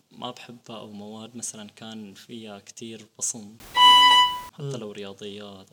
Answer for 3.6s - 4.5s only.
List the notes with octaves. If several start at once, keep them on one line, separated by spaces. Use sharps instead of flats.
B5